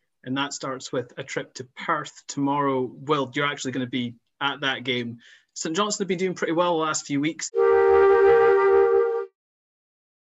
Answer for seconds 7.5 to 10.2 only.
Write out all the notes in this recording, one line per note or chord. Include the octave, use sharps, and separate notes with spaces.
G4 A#4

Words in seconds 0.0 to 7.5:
And that starts with a trip to Perth tomorrow. Will, you're actually going to be at that game. St Johnstone have been doing pretty well the last few weeks.